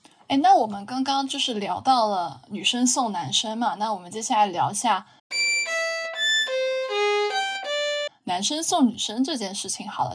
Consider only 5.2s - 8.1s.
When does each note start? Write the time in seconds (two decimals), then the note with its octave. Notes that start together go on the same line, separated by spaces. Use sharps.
5.32 D7
5.69 E5
6.16 A6
6.50 C5
6.91 G#4
7.33 G5
7.66 D5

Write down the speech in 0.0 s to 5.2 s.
哎，那我们刚刚就是聊到了女生送男生嘛，那我们接下来聊一下